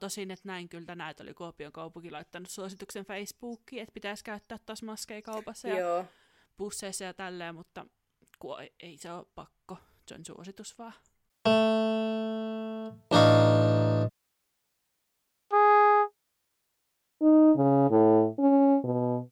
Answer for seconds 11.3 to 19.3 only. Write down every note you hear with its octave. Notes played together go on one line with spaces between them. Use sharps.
A3
A1 D4 D#4 F5 C#6
G#4
D#4
C#3
A2
C#4
B2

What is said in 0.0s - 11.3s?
Tosin, että näin kyllä tänään, oli Kuopion kaupunki laittanut suosituksen Facebookiin, että pitäisi käyttää taas maskeja kaupassa ja Joo. busseissa ja tälleen, mutta kun ei, ei se ole pakko. Se on suositus vaan.